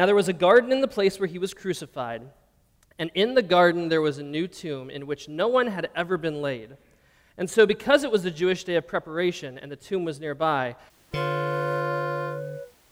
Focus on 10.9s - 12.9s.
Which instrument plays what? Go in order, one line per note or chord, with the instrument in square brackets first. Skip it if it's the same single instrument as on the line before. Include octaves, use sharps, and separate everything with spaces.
[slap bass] D3 [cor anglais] F4 [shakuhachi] B4 [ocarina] C#5